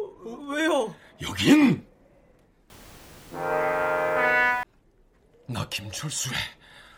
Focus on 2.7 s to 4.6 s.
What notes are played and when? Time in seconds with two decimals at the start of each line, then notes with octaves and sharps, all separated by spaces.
3.33 F2 D#3
4.16 B3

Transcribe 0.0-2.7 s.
왜요? 여긴